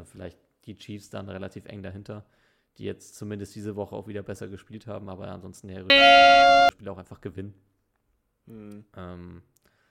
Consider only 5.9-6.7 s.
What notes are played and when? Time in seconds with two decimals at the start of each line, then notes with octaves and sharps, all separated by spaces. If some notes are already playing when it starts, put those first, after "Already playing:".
Already playing: C#4
5.99 F5